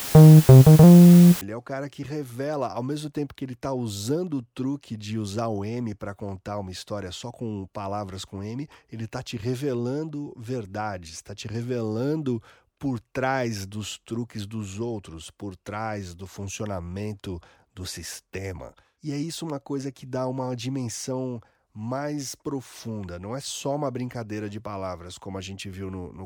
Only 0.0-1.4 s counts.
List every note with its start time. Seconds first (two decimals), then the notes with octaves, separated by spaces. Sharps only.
0.15 D#3
0.49 C3
0.67 D#3
0.79 D#3
0.83 F3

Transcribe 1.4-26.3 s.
Ele é o cara que revela, ao mesmo tempo que ele está usando o truque de usar o M para contar uma história só com palavras com M, ele está te revelando verdades, está te revelando por trás dos truques dos outros, por trás do funcionamento do sistema. E é isso uma coisa que dá uma dimensão mais profunda, não é só uma brincadeira de palavras, como a gente viu no, no,